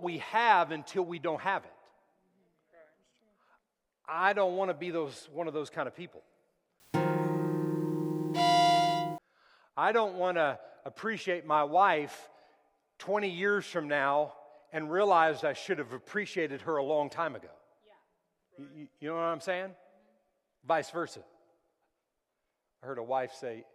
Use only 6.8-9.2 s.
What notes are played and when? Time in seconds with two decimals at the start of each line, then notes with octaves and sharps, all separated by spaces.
6.94 D#3 F3 F#3
8.36 F5 B5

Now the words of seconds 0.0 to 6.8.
we have until we don't have it. I don't want to be those, one of those kind of people.